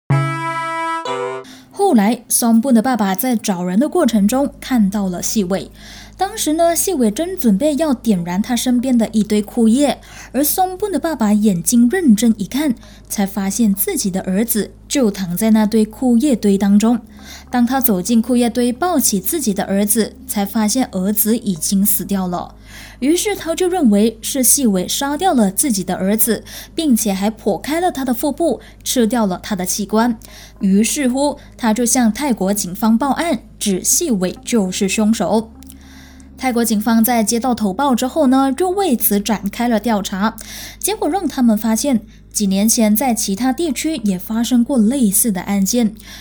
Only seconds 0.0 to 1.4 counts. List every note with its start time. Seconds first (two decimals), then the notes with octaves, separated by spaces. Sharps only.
0.10 C#3 E4
1.05 C3 B4